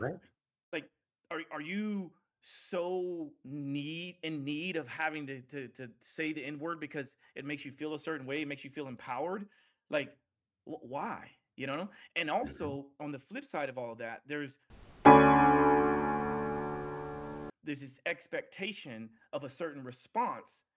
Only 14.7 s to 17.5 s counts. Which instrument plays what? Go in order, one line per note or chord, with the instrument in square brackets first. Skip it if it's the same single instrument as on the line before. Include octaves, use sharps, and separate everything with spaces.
[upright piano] D2 C#4 D4 G#5 B5 D6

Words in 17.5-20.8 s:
there's this expectation of a certain response